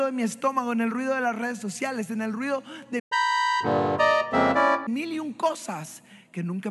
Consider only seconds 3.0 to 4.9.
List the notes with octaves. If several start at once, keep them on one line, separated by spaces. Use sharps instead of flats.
A#5 B5 G6
G2 A#2 D3
D5 D#5 A#5
F2 C#3 G#3 A#3 C4 E5
C#4 E4 D5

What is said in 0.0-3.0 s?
de mi estómago, en el ruido de las redes sociales, en el ruido de